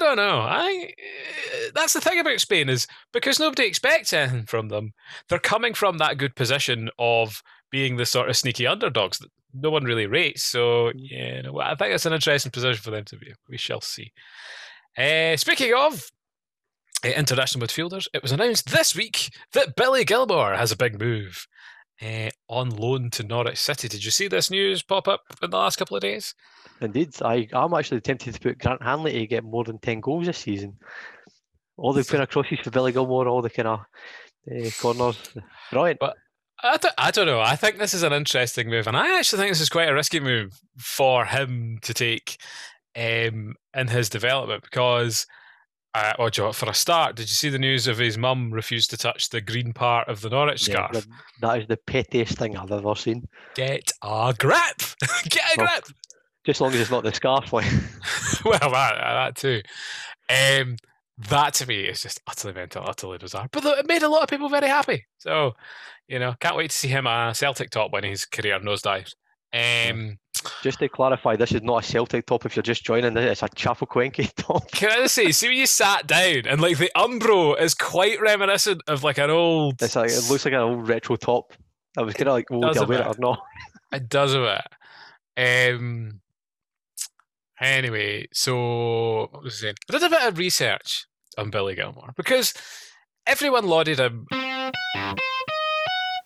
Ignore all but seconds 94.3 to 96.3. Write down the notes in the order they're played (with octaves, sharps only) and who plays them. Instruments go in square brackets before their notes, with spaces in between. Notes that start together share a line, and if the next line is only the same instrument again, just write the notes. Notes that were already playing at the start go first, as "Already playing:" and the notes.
[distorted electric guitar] C4
F#5
G2
C5
D#5
F#5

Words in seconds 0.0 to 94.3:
don't know. I that's the thing about Spain is because nobody expects anything from them. They're coming from that good position of being the sort of sneaky underdogs that no one really rates. So yeah, no, I think it's an interesting position for them to be. We shall see. Uh, speaking of uh, international midfielders, it was announced this week that Billy Gilmour has a big move uh, on loan to Norwich City. Did you see this news pop up in the last couple of days? Indeed, I, I'm actually tempted to put Grant Hanley to get more than 10 goals this season. All the kind of crosses for Billy Gilmour, all the kind of uh, corners. Brilliant. But I don't, I don't know. I think this is an interesting move, and I actually think this is quite a risky move for him to take um, in his development because uh, oh, Joe, for a start, did you see the news of his mum refused to touch the green part of the Norwich yeah, scarf? That is the pettiest thing I've ever seen. Get a grip! Get a well, grip! Just as long as it's not the scarf, like. well, that, that too. Um, that to me is just utterly mental, utterly bizarre. But it made a lot of people very happy. So, you know, can't wait to see him a Celtic top when his career nosedives. Um, just to clarify, this is not a Celtic top. If you're just joining, it's a Chapecoense top. Can I just say, see when you sat down and like the Umbro is quite reminiscent of like an old. It's like it looks like an old retro top. I was kind of like, oh, do I wear it or not? It does a bit. Um. Anyway, so what was I saying? I did a bit of research on Billy Gilmour because everyone lauded him